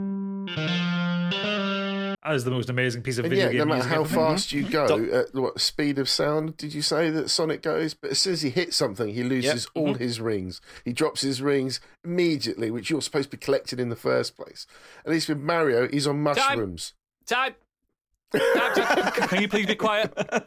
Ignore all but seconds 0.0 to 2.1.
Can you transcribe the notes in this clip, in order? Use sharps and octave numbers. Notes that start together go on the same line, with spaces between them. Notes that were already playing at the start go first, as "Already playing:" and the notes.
Already playing: G3
F3
D#3
F3
G3
G#3
G3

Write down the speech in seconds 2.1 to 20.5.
That is the most amazing piece of And video yeah, game no matter music how ever. fast you go, Don't- at what speed of sound did you say that Sonic goes? But as soon as he hits something, he loses all his rings. He drops his rings immediately, which you're supposed to be collected in the first place. At least with Mario, he's on mushrooms. Time. Time, time. Can you please be quiet?